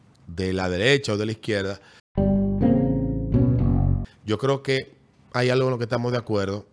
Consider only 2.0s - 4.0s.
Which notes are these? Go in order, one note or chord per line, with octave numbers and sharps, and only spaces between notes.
G1 G3
A1 C#3 A#3 C4
D1 B2 C#4
F#1